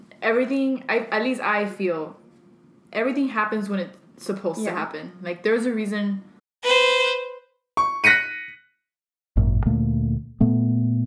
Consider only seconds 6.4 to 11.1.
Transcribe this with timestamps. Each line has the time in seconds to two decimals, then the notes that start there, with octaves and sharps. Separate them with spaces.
6.63 B4 C5
7.77 C#6
8.04 F#6 A#6 B6 C#7 D#7
9.36 G#1 F#2 A#2
9.66 D2 A#2 A3 A#3
10.40 A#2 A3 B3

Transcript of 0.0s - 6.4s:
everything i at least i feel everything happens when it's supposed to happen. Like there's a reason